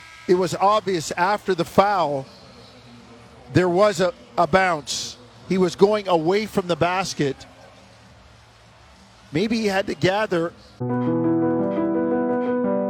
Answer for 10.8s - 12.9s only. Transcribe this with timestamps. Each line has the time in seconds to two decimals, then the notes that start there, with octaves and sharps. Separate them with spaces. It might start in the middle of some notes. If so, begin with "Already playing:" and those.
Already playing: B2
10.89 B3
11.07 E3
11.24 E4
11.42 B3
11.59 G3
11.77 E4
11.94 B3
12.11 B3
12.29 B3
12.46 B3
12.64 G3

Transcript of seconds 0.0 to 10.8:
it was obvious after the foul there was a, a bounce. He was going away from the basket. Maybe he had to gather